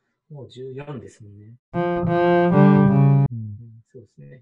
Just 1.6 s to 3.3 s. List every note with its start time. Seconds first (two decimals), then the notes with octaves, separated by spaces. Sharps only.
1.74 F3
2.07 F3
2.52 D3 G3
2.88 C#3